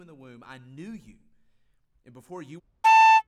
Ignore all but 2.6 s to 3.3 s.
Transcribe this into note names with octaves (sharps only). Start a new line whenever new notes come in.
A5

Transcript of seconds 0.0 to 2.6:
in the womb I knew you and before you